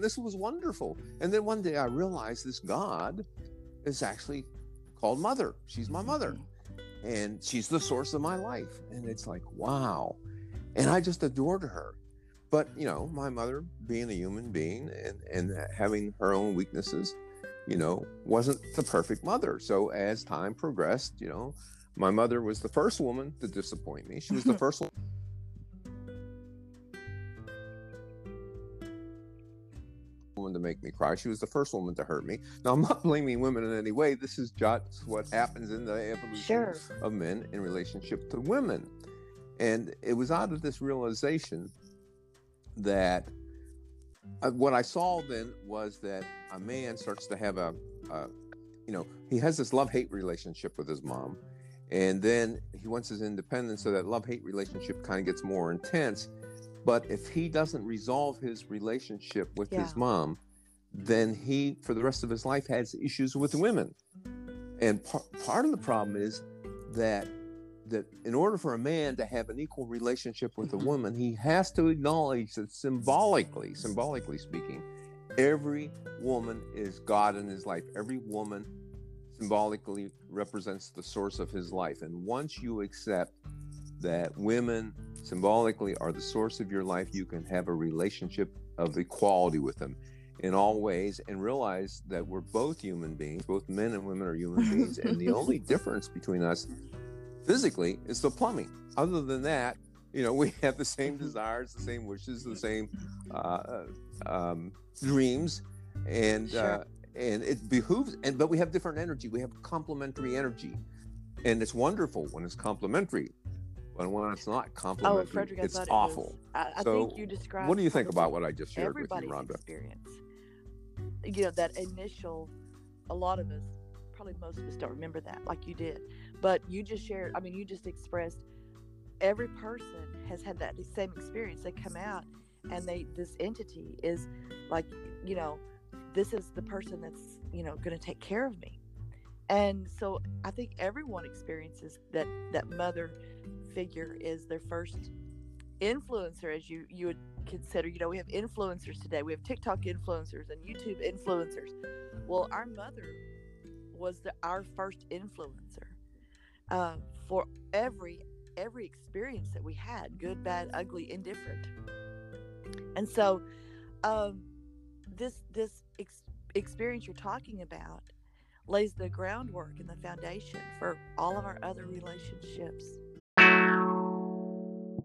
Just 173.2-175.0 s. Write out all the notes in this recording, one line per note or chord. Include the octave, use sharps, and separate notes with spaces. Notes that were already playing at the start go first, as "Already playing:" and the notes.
F#3 A3 E4 F#4